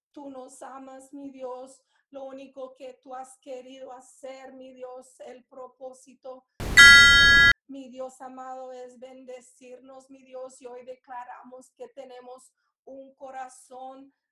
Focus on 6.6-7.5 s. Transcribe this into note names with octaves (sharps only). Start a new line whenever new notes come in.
F6 G#6 B6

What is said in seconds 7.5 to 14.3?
mi Dios amado, es bendecirnos, mi Dios, y hoy declaramos que tenemos un corazón